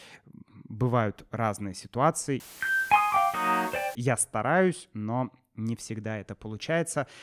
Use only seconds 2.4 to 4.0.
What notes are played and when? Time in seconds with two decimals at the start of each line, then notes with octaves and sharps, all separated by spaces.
2.62 G6
2.91 G#5 C6 D#6
3.12 F5 G5 D6
3.34 F#3 A#3 D#4 F#4 D#6
3.73 C5 D5 G5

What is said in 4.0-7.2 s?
Я стараюсь, но не всегда это получается,